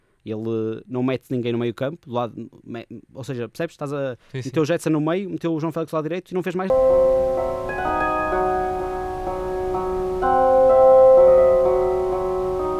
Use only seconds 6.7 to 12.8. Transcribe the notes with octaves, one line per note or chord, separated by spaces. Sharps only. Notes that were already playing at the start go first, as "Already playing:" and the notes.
Already playing: C4 C5 E5
F#3
F#3 E5
G#5
F#5
D#4 G#5
G#5
F#3 F#5
F#3
F#3 G#5
F#3
C4 F#5
C4 E5
F#3 E5
D#5
E5
F#3
F#3
D#4